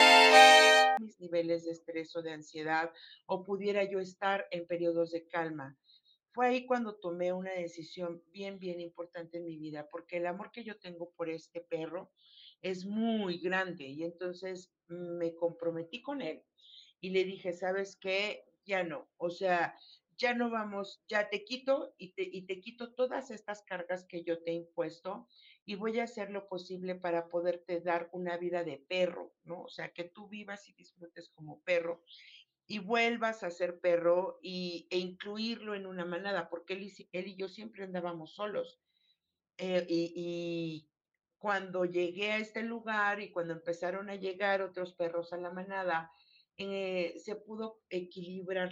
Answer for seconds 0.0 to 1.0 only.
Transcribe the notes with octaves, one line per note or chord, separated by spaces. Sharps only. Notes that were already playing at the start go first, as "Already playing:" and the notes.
Already playing: C4 D#4 A4 F5 A5
D#5 G5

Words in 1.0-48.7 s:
mis niveles de estrés o de ansiedad o pudiera yo estar en periodos de calma. Fue ahí cuando tomé una decisión bien, bien importante en mi vida, porque el amor que yo tengo por este perro es muy grande y entonces me comprometí con él y le dije, ¿sabes qué? Ya no, o sea, ya no vamos, ya te quito y te, y te quito todas estas cargas que yo te he impuesto y voy a hacer lo posible para poderte dar una vida de perro, ¿no? O sea, que tú vivas y disfrutes como perro y vuelvas a ser perro y, e incluirlo en una manada, porque él y, él y yo siempre andábamos solos. Eh, y, y cuando llegué a este lugar y cuando empezaron a llegar otros perros a la manada, eh, se pudo equilibrar